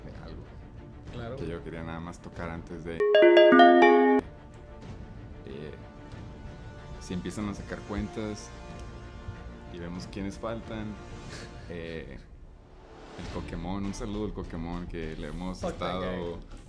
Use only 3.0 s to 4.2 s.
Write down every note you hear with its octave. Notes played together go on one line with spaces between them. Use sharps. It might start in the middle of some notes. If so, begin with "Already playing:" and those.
Already playing: G#4
D#5
F4
D#5
C4
F5
G#4 G#5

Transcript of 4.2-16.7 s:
eh, si empiezan a sacar cuentas y vemos quiénes faltan, eh, el Pokémon, un saludo al Pokémon que le hemos Fuck estado